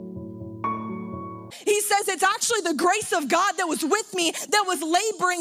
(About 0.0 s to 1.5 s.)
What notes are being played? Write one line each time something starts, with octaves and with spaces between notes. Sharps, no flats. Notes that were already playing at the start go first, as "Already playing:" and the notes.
Already playing: A2 F#3 A3
A2
A2
A3 C#6
F#3
A2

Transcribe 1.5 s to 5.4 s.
He says it's actually the grace of God that was with me, that was laboring